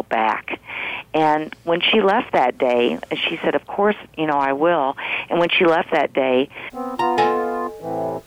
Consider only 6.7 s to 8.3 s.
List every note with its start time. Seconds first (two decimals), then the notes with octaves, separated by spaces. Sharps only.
6.74 B3 C4
6.99 B3 F4 A#5
7.18 A4 D#5 G#5
7.81 A2 C3 E3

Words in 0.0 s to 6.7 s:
back. And when she left that day, she said, "Of course, you know I will." And when she left that day,